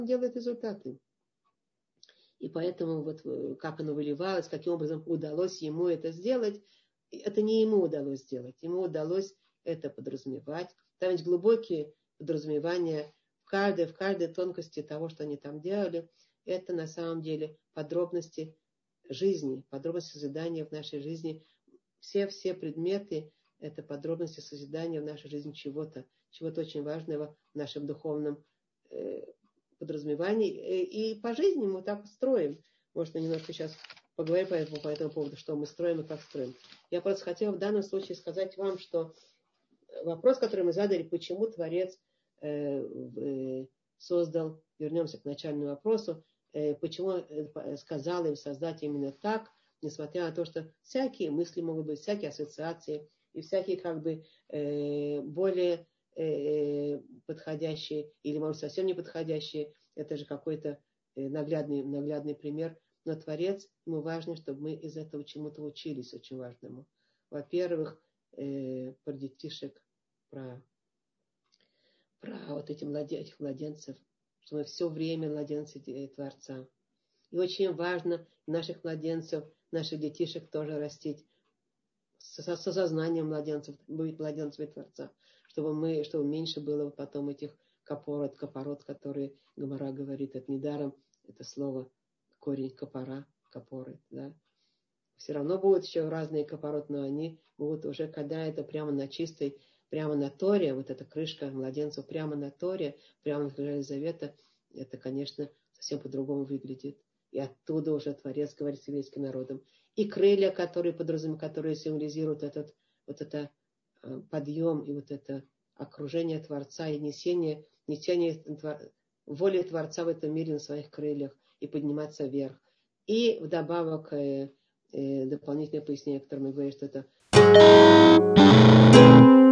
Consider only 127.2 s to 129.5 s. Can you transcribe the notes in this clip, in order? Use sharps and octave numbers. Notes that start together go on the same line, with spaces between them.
G#2 F#3 G#3
E4 D#5
G3 D4
B2 A3
C4 G#4 B4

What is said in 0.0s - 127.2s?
делает результаты. И поэтому вот э, как оно выливалось, каким образом удалось ему это сделать, это не ему удалось сделать. Ему удалось это подразумевать. Там есть глубокие подразумевания в каждой, в каждой тонкости того, что они там делали. Это на самом деле подробности жизни, подробности созидания в нашей жизни. Все-все предметы, это подробности созидания в нашей жизни чего-то, чего-то очень важного в нашем духовном э, подразумевании. Э, и по жизни мы так строим. Может, я немножко сейчас поговорим по этому, по этому поводу, что мы строим и как строим. Я просто хотела в данном случае сказать вам, что вопрос, который мы задали, почему Творец э, э, создал, вернемся к начальному вопросу, э, почему э, сказал им создать именно так, несмотря на то, что всякие мысли могут быть, всякие ассоциации, и всякие как бы э, более э, подходящие или, может, совсем не подходящие. Это же какой-то э, наглядный, наглядный пример. Но Творец, ему важно, чтобы мы из этого чему-то учились, очень важному. Во-первых, э, про детишек, про, про вот эти младен, этих младенцев, что мы все время младенцы Творца. И очень важно наших младенцев, наших детишек тоже растить с, с осознанием младенцев, быть младенцами Творца, чтобы мы, чтобы меньше было потом этих капорот, капорот, которые Гамара говорит, это недаром, это слово, корень капора, капоры, да. Все равно будут еще разные капорот, но они будут уже, когда это прямо на чистой, прямо на Торе, вот эта крышка младенцев прямо на Торе, прямо на Завета, это, конечно, совсем по-другому выглядит. И оттуда уже Творец говорит с еврейским народом. И крылья, которые подразумевают, которые символизируют этот, вот это э, подъем и вот это окружение Творца и несение, несение воли Творца в этом мире на своих крыльях и подниматься вверх. И вдобавок э, э, дополнительное пояснение, которое мы говорим, что это